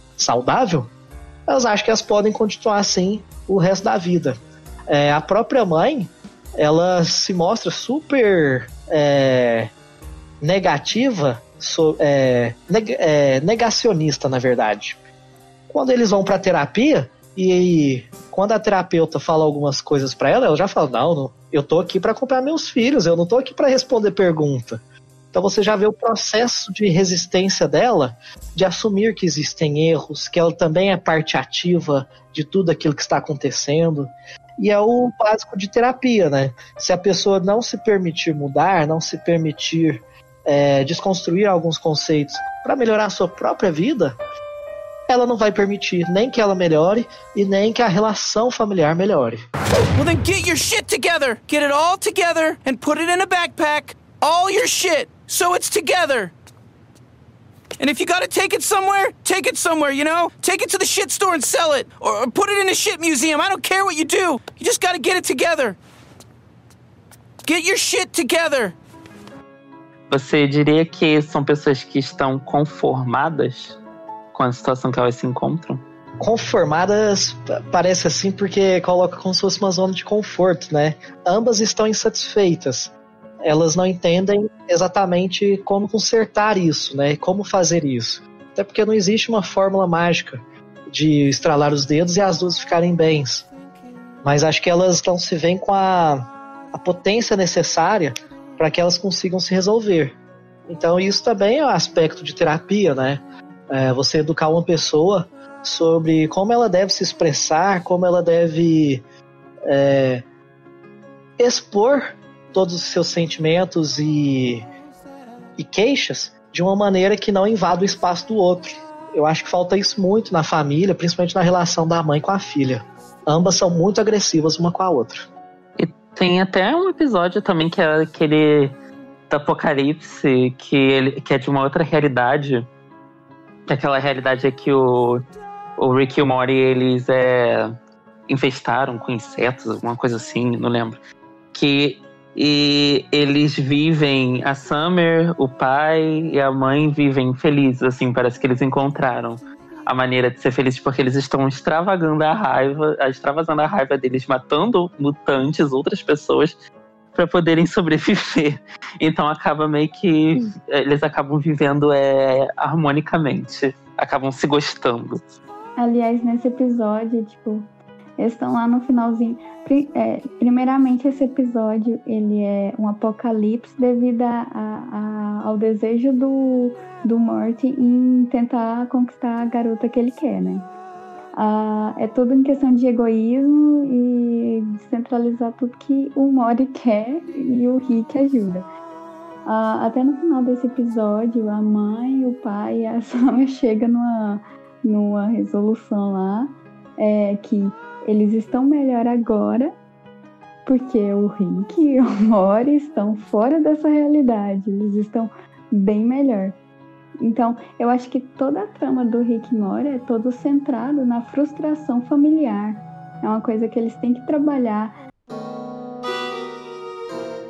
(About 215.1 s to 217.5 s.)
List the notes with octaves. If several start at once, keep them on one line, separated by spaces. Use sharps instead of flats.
D#3 A3 B3 C#4
F#4 G4 B4 D#6
A#4
A#2 E3 E4 C5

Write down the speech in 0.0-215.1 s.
saudável, elas acham que elas podem continuar assim o resto da vida. É, a própria mãe, ela se mostra super é, negativa, so, é, neg, é, negacionista, na verdade. Quando eles vão para terapia e quando a terapeuta fala algumas coisas para ela, ela já fala: não, não eu tô aqui para acompanhar meus filhos, eu não tô aqui para responder pergunta. Então você já vê o processo de resistência dela, de assumir que existem erros, que ela também é parte ativa de tudo aquilo que está acontecendo. E é o básico de terapia, né? Se a pessoa não se permitir mudar, não se permitir é, desconstruir alguns conceitos para melhorar a sua própria vida, ela não vai permitir nem que ela melhore e nem que a relação familiar melhore. Well, then get your shit together. Get it all together and put it in a backpack. All your shit. So it's together. And if you gotta take it somewhere, take it somewhere, you know? Take it to the shit store and sell it. Or, or put it in a shit museum. I don't care what you do. You just gotta get it together. Get your shit together. Você diria que são pessoas que estão conformadas com a situação que elas se encontram? Conformadas parece assim porque coloca como se fosse uma zona de conforto, né? Ambas estão insatisfeitas. Elas não entendem exatamente como consertar isso, né? Como fazer isso. Até porque não existe uma fórmula mágica de estralar os dedos e as duas ficarem bens. Mas acho que elas não se veem com a, a potência necessária para que elas consigam se resolver. Então isso também é um aspecto de terapia, né? É, você educar uma pessoa sobre como ela deve se expressar, como ela deve é, expor todos os seus sentimentos e, e queixas de uma maneira que não invada o espaço do outro. Eu acho que falta isso muito na família, principalmente na relação da mãe com a filha. Ambas são muito agressivas uma com a outra. E tem até um episódio também que é aquele do Apocalipse, que, ele, que é de uma outra realidade. Que aquela realidade é que o, o Rick e o Morty, eles é, infestaram com insetos, alguma coisa assim, não lembro. Que e eles vivem, a Summer, o pai e a mãe vivem felizes, assim, parece que eles encontraram a maneira de ser felizes porque eles estão extravagando a raiva, extravasando a raiva deles, matando mutantes, outras pessoas, para poderem sobreviver. Então acaba meio que eles acabam vivendo é, harmonicamente, acabam se gostando. Aliás, nesse episódio, tipo, estão lá no finalzinho. É, primeiramente, esse episódio ele é um apocalipse devido a, a, ao desejo do, do Morty em tentar conquistar a garota que ele quer, né? Ah, é tudo em questão de egoísmo e descentralizar tudo que o Mori quer e o Rick ajuda. Ah, até no final desse episódio, a mãe, o pai e a Summer chegam numa, numa resolução lá é, que eles estão melhor agora porque o Rick e o Mori estão fora dessa realidade, eles estão bem melhor. Então, eu acho que toda a trama do Rick e Mori é todo centrado na frustração familiar. É uma coisa que eles têm que trabalhar